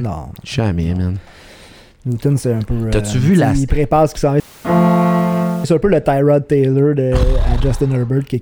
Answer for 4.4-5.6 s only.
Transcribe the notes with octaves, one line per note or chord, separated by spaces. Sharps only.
F3 A3